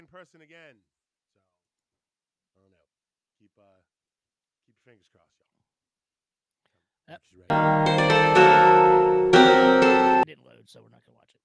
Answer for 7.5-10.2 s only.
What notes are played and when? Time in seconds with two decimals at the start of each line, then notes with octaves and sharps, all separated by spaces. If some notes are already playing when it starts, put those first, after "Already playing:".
Already playing: D#3 G3 A#3
7.86 C5
7.98 D5
8.10 A4 C5
8.35 F#3 A#3 F#4 A4
9.33 F#3 C4 G4 A#4
9.82 A4 C5